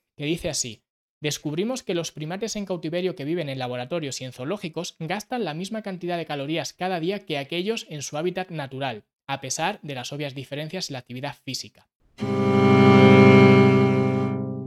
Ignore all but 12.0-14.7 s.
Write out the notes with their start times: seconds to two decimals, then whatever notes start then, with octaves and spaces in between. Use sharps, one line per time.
12.23 G#2 C3 G3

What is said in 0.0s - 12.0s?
Que dice así, descubrimos que los primates en cautiverio que viven en laboratorios y en zoológicos gastan la misma cantidad de calorías cada día que aquellos en su hábitat natural, a pesar de las obvias diferencias en la actividad física.